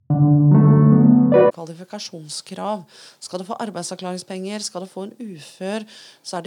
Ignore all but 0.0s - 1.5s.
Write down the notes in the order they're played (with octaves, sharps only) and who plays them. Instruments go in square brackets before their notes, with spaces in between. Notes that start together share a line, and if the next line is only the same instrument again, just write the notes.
[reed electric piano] D3
F#3 A3
B3
F#4 B4 D5